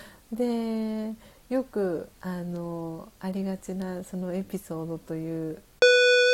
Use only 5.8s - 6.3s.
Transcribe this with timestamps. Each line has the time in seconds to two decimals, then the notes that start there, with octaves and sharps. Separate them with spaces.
5.82 B4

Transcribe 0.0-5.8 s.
でよくあのありがちなそのエピソードという